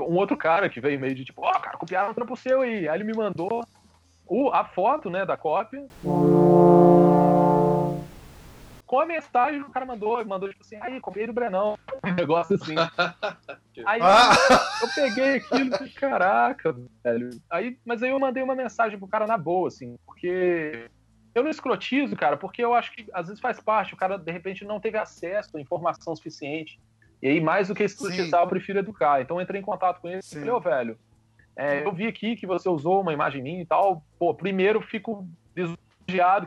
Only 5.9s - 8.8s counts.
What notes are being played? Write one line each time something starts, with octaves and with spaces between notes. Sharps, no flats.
D3 F3